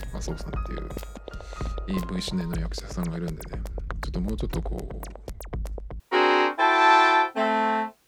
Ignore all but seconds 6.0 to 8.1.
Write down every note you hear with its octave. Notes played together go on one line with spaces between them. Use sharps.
C4 D4 F#4 G#4 A#4 C5
E4 F#4 A4 C5 G5 A5
A3 C4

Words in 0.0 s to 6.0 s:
麻生さんっていういい V シネの役者さんがいるんでね ちょっともうちょっとこう